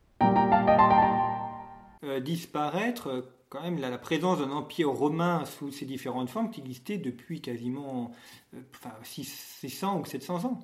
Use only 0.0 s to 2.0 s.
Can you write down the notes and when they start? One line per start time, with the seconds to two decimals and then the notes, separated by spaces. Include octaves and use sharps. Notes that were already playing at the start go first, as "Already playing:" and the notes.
0.21 A#2 G3 G5 A#5
0.36 G5 A#5
0.52 F5 A5
0.67 D#5 G5
0.79 A5 C6
0.90 G5 A#5
0.98 A5
1.02 G5 A#5